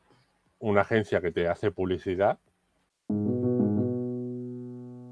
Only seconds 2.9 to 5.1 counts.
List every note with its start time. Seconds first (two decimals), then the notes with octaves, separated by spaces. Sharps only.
3.10 G#2
3.26 B2
3.43 B2
3.60 G#2
3.76 B2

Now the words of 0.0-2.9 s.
una agencia que te hace publicidad,